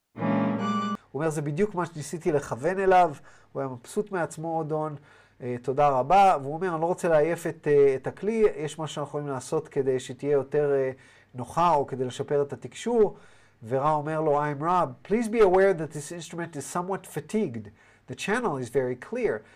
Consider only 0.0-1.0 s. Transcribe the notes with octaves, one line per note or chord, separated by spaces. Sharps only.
A#2 E3 G#3 A#3 C#4 D4
G3 G#3 D6 F#6